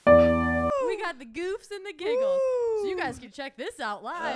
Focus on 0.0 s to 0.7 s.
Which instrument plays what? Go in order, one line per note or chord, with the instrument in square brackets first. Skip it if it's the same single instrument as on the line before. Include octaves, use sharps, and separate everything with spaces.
[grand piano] E2 D5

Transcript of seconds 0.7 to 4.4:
we got the goofs and the giggles. So you guys can check this out live.